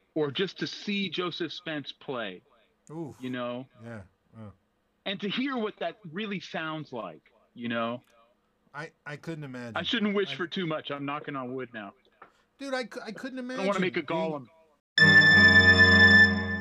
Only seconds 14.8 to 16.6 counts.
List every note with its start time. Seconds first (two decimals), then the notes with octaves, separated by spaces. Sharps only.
14.98 G2 D#3 A6
15.30 F#2 G#3